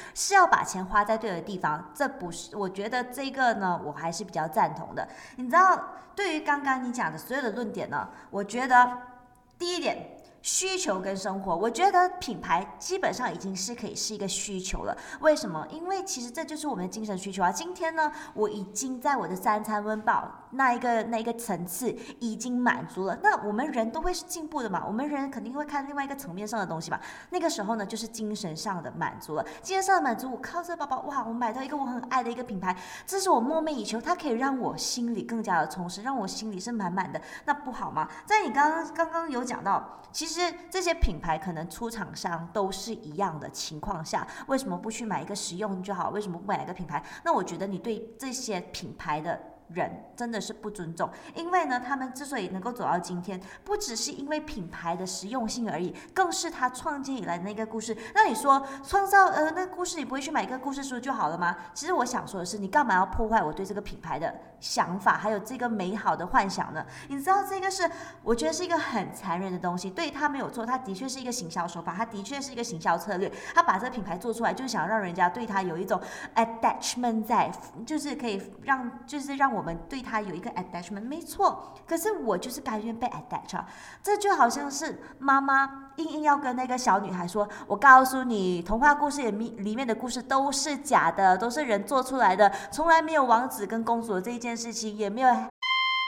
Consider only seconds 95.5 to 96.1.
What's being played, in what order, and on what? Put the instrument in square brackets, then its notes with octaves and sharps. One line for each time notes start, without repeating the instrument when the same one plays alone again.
[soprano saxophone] C6